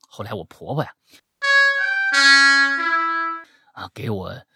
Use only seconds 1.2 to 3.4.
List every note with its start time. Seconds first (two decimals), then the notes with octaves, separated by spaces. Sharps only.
1.43 C#5
1.79 G5
2.12 C#4
2.79 E4